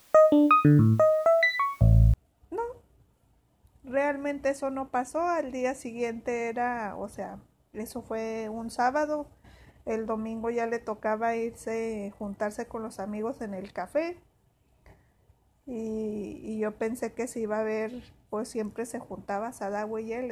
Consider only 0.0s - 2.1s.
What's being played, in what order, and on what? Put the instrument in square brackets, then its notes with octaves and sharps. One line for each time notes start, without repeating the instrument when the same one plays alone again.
[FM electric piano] D#5
D4
D#6
D3
A2
D#5
E5
B6
C#6
A1